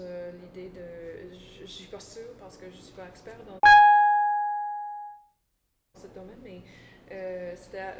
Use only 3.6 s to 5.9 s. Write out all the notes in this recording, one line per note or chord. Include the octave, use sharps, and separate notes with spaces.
G#5 G#6